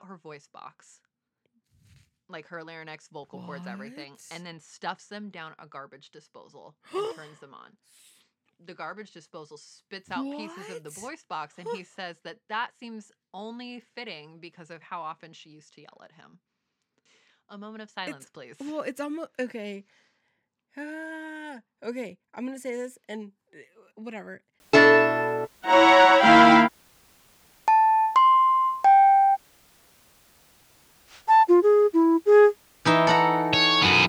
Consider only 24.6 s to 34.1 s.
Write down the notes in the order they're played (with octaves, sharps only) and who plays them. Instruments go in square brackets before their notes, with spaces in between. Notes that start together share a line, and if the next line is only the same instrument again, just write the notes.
[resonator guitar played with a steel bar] B2 D4 E4 A4
[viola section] E4 C#5 F#5 A#5
D#3 A#3 E4 F5 G5 B5
[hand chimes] A5
C6
G5
[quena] A5
F4
G#4
E4
G#4
[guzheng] E3 D#4 E5
A4 F#5 A#5
[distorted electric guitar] C#5
F#2 B3